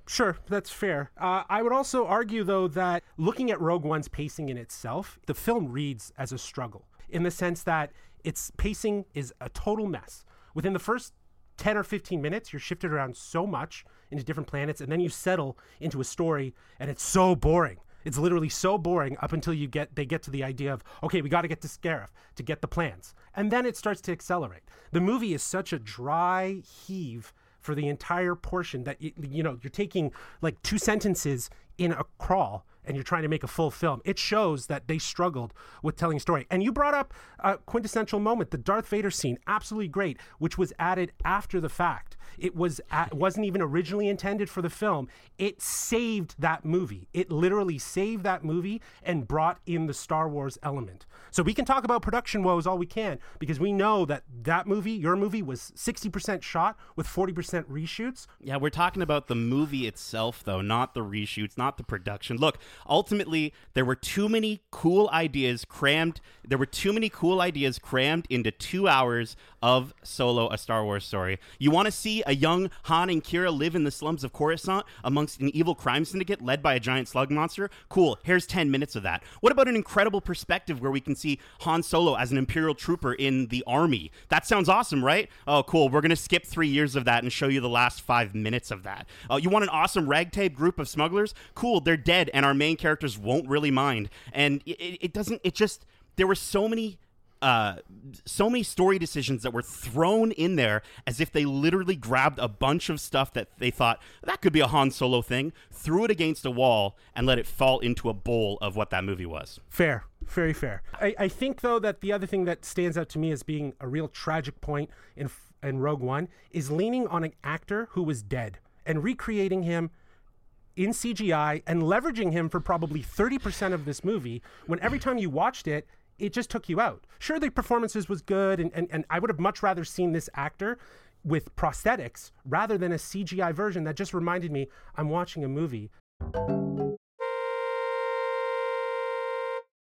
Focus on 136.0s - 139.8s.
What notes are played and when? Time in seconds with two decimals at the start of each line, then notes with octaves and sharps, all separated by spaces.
136.21 F#1 D#2
136.34 G#1 G2 B4 E5 A5
136.48 D#1 D3 G3 C#4 G4 E5
136.77 G#4 F#5
137.20 A#4 C5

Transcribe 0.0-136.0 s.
Sure, that's fair. Uh, I would also argue, though, that looking at Rogue One's pacing in itself, the film reads as a struggle in the sense that its pacing is a total mess. Within the first 10 or 15 minutes, you're shifted around so much into different planets, and then you settle into a story, and it's so boring. It's literally so boring up until you get they get to the idea of okay, we got to get to Scarif to get the plans, and then it starts to accelerate. The movie is such a dry heave for the entire portion that you, you know you're taking like two sentences in a crawl and you're trying to make a full film. It shows that they struggled with telling a story. And you brought up a quintessential moment, the Darth Vader scene, absolutely great, which was added after the fact. It was at, wasn't even originally intended for the film. It saved that movie. It literally saved that movie and brought in the Star Wars element. So we can talk about production woes all we can because we know that that movie, your movie, was 60% shot with 40% reshoots. Yeah, we're talking about the movie itself, though, not the reshoots, not the production. Look, ultimately, there were too many cool ideas crammed. There were too many cool ideas crammed into two hours of Solo, a Star Wars story. You want to see a young Han and Qi'ra live in the slums of Coruscant amongst an evil crime syndicate led by a giant slug monster? Cool. Here's 10 minutes of that. What about an incredible perspective where we can see Han Solo as an Imperial trooper in the army? That sounds awesome, right? Oh, cool. We're going to skip three years of that and show you the last five minutes of that. Uh, you want an awesome ragtag group of smugglers? Cool. They're dead, and our main characters won't really mind. And it it doesn't, it just, there were so many uh, so many story decisions that were thrown in there as if they literally grabbed a bunch of stuff that they thought that could be a Han Solo thing, threw it against a wall, and let it fall into a bowl of what that movie was. Fair, very fair. I, I think though that the other thing that stands out to me as being a real tragic point in in Rogue One is leaning on an actor who was dead and recreating him in CGI and leveraging him for probably 30% of this movie when every time you watched it, it just took you out. Sure, the performances was good, and, and, and I would have much rather seen this actor with prosthetics rather than a CGI version that just reminded me I'm watching a movie